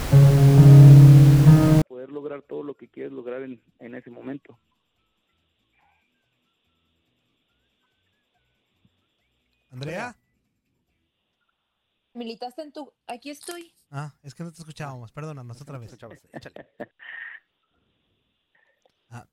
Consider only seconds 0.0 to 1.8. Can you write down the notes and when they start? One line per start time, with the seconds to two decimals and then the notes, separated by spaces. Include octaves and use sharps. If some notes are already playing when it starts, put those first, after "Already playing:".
0.12 C#3
0.57 D#3
1.47 D#3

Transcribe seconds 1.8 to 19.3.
poder lograr todo lo que quieres lograr en, en ese momento. Andrea. Militaste en tu... Aquí estoy. Ah, es que no te escuchábamos, perdónanos otra vez. Ah,